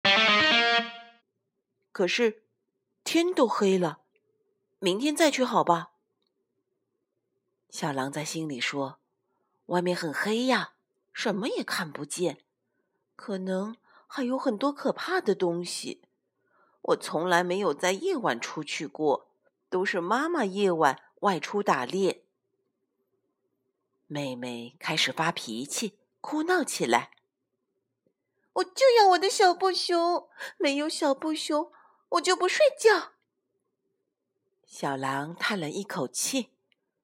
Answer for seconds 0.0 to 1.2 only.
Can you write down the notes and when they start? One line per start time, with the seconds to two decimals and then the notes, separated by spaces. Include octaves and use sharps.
0.05 G3
0.17 A3
0.28 G#3
0.40 D#4
0.51 A#3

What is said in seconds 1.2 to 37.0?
可是天都黑了。明天再去好吧。小狼在心里说：“外面很黑呀，什么也看不见，可能还有很多可怕的东西。我从来没有在夜晚出去过，都是妈妈夜晚外出打猎。妹妹开始发脾气，哭闹起来。我就要我的小布熊，没有小布熊，我就不睡觉。小狼叹了一口气